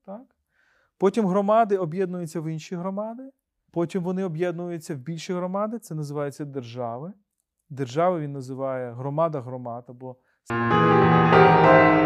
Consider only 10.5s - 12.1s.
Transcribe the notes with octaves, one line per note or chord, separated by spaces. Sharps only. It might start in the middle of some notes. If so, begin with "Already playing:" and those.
Already playing: A#2
E3 G#4
G4
E2
G#4
G#4
G#1 G4 A#4
G#2 C5 E5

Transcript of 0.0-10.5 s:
так. Потім громади об'єднуються в інші громади, потім вони об'єднуються в більші громади, це називається держави. Держави він називає громада громад або